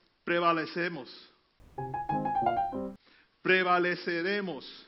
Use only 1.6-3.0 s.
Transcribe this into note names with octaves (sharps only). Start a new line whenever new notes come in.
C3 G#5
G#5
D#3 G#3 C4 G#5
G#5
G5
A#2
F5
G5
G3 C4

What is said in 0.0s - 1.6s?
prevalecemos,